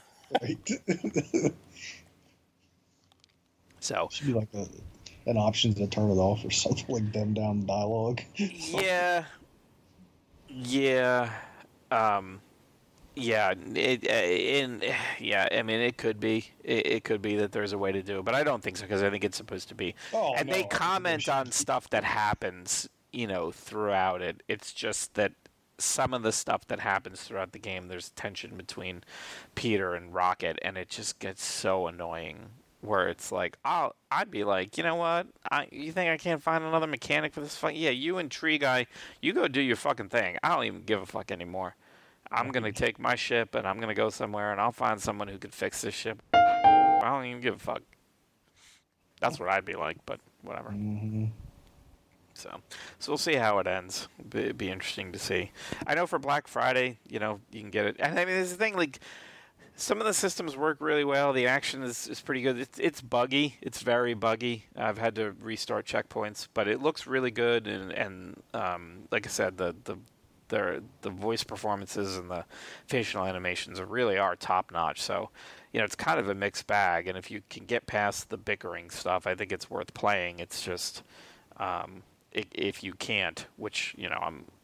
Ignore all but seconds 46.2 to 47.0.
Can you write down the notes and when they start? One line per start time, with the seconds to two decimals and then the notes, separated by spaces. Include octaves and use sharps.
46.34 F5
46.64 G5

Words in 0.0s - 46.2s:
right. so should be like a, an option to turn it off or something like them down dialogue. yeah. Yeah. Um, yeah, it, uh, in yeah, I mean, it could be, it, it, could be that there's a way to do it, but I don't think so because I think it's supposed to be. Oh, and no, they comment on stuff that happens, you know, throughout it. It's just that some of the stuff that happens throughout the game, there's tension between Peter and Rocket, and it just gets so annoying. Where it's like, I'll, I'd be like, you know what? I, you think I can't find another mechanic for this? Fuck yeah, you and Tree Guy, you go do your fucking thing. I don't even give a fuck anymore. I'm going to take my ship and I'm going to go somewhere and I'll find someone who could fix this ship.